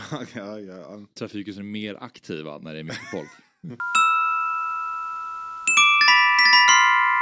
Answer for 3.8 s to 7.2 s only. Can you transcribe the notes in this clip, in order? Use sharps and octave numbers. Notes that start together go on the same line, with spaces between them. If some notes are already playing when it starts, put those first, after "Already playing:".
Already playing: B5 F6
E6 E7
E7
D6 D7
A6
B5 B6
B6
A6
B5 B6
C6 F6 C7